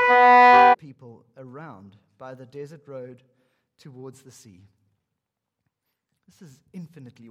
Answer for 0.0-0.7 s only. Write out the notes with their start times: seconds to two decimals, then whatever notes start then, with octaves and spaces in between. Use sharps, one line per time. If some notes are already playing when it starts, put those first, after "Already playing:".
Already playing: B4
0.09 B3
0.53 G4